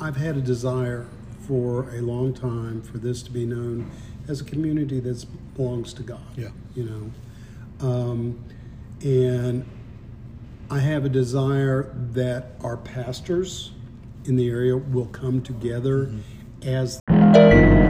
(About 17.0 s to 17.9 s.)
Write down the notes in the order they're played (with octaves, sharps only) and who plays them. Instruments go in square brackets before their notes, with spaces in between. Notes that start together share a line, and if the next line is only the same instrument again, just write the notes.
[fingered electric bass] E3 G3 G#3
[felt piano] F5
[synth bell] A#4 D5 E5
[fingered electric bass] F#1 G2 [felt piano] B2 D#3 F3 [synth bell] B6